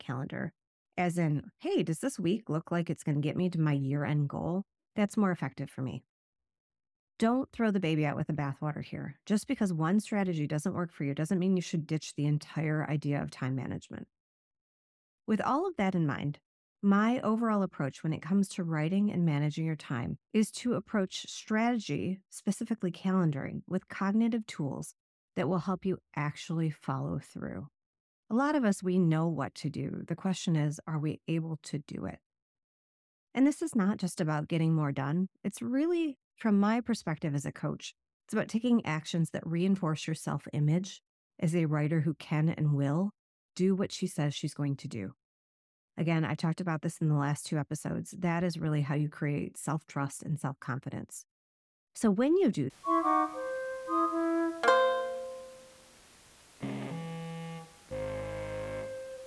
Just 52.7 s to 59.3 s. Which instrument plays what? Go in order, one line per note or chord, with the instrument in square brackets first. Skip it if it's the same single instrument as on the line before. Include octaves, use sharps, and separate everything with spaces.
[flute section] E4 E5 C6 C#6
D#4 F#5 C#6 D6
C5
E4 C6 D#6
E4
[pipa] A#3 C5
[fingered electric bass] C3 G#3 C#4
E3
[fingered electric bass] G#1 [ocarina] C5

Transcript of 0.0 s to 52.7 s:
calendar, as in, hey, does this week look like it's going to get me to my year end goal? That's more effective for me. Don't throw the baby out with the bathwater here. Just because one strategy doesn't work for you doesn't mean you should ditch the entire idea of time management. With all of that in mind, My overall approach when it comes to writing and managing your time is to approach strategy, specifically calendaring, with cognitive tools that will help you actually follow through. A lot of us, we know what to do. The question is, are we able to do it? And this is not just about getting more done. It's really, from my perspective as a coach, it's about taking actions that reinforce your self image as a writer who can and will do what she says she's going to do. Again, I talked about this in the last two episodes. That is really how you create self trust and self confidence. So when you do